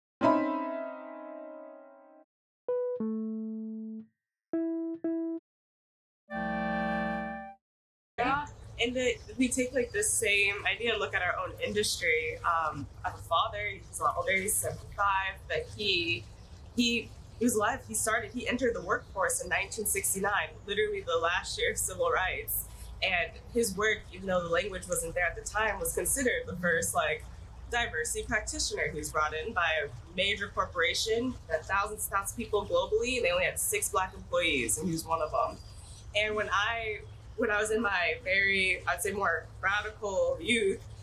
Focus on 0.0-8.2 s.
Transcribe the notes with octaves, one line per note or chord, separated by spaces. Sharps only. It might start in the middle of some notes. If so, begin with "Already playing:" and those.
C4 C#4 D#4 E5 B5
B4
A3
E4
E4
C2 F3 A3 D5 G5